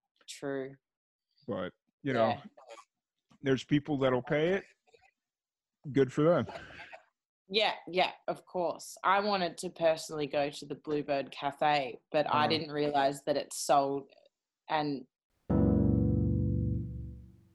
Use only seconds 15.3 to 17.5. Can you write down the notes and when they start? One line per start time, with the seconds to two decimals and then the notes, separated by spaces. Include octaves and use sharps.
15.50 C#2 F#2 A#2 E3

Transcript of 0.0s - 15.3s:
True. But you know, Yeah. there's people that'll pay it. Good for them. Yeah, yeah, of course. I wanted to personally go to the Bluebird Cafe, but I Uh-huh. didn't realize that it sold. And